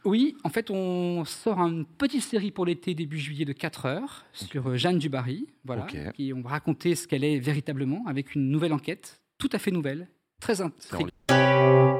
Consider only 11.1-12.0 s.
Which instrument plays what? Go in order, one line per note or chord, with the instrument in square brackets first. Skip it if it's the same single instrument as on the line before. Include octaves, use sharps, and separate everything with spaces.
[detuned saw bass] C3 [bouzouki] C#4 G4 B4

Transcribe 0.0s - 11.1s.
Oui, en fait, on sort une petite série pour l'été début juillet de 4 heures sur Jeanne Dubarry. Voilà, qui, on va raconter ce qu'elle est véritablement avec une nouvelle enquête, tout à fait nouvelle, très C'est en intrigante.